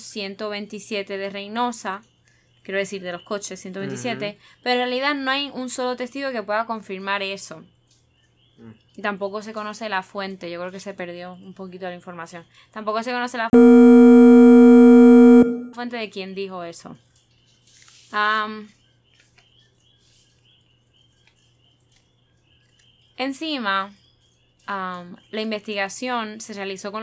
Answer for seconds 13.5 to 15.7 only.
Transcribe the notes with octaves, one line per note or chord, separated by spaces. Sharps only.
B3 A#4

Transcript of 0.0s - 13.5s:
127 de Reynosa, quiero decir de los coches 127, pero en realidad no hay un solo testigo que pueda confirmar eso. Y tampoco se conoce la fuente, yo creo que se perdió un poquito la información. Tampoco se conoce la